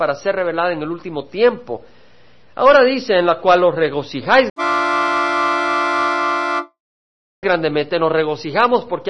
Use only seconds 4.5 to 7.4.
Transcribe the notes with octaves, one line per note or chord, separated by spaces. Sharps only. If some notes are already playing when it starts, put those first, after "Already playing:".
D4 F4 E5 C6 D6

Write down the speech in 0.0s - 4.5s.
para ser revelada en el último tiempo. Ahora dice, en la cual os regocijáis